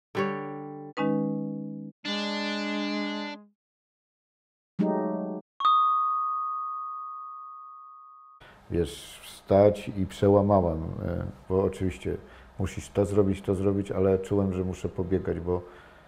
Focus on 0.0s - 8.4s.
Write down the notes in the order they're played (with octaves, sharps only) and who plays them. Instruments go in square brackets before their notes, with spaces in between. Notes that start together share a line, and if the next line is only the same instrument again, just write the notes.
[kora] D3 G3 C#5
[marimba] D#3 G#3 C#4 D#4 B4
[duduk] G#3 [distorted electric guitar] D4
[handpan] F#3 G#3 A3 D#4 G4
[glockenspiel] C#6 D#6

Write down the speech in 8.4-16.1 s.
wiesz, wstać i przełamałem, y, bo oczywiście musisz to zrobić, to zrobić, ale czułem, że muszę pobiegać, bo